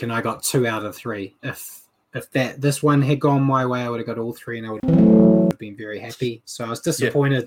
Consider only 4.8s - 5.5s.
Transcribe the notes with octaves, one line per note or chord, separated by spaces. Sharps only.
C4
E3
F#3
A3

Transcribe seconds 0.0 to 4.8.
and I got two out of three. If if that this one had gone my way, I would have got all three, and I would